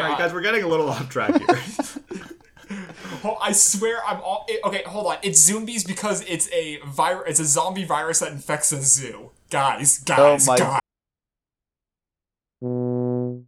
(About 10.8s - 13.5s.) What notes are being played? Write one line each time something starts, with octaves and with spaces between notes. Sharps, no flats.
B2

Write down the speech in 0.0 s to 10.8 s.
All right, guys, we're getting a little off track here. Ho- I swear I'm all it, okay. Hold on, it's zombies because it's a virus. It's a zombie virus that infects a zoo. Guys, Oh guys, my guys.